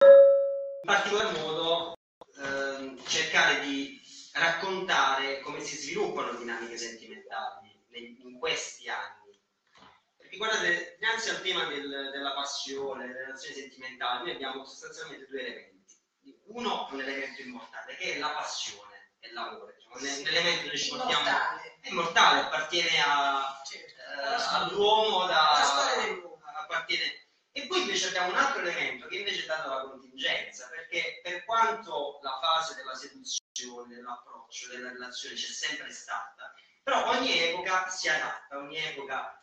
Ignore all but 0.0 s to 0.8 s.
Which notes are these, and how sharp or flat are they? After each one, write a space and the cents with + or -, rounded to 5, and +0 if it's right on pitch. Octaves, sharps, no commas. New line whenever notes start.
C#5 +0 E6 +0